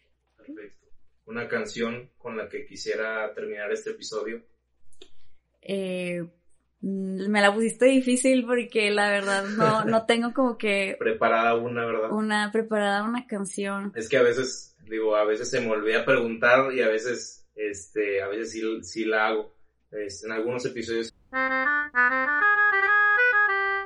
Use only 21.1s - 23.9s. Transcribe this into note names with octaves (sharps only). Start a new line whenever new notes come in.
C4
C4
D4
B3
C4
D4
G#4
G#4
G4
G4
G#4
B4
G#4
G4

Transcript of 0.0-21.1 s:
Perfecto. ¿Una canción con la que quisiera terminar este episodio? Eh, mm, me la pusiste difícil porque la verdad no, no tengo como que... preparada una, ¿verdad? Una, preparada una canción. Es que a veces, digo, a veces se me olvida preguntar y a veces, este, a veces sí, sí la hago. en algunos episodios